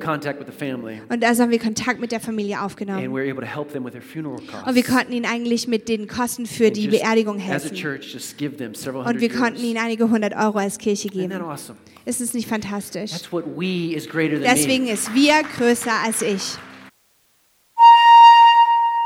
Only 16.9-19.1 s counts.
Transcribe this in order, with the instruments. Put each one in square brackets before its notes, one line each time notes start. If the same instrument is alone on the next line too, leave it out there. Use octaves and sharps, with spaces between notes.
[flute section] A#5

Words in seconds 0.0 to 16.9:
contact with the family, Und also haben wir Kontakt mit der Familie and aufgenommen. we were able to help them with their funeral costs. Und wir konnten ihnen eigentlich mit den Kosten für And die just, Beerdigung As a helfen. church, just give them several Und hundred wir konnten ihnen einige hundert Euro als Kirche Isn't that geben. awesome? Ist es nicht fantastisch? That's what we is greater than Deswegen me. ist wir größer als ich.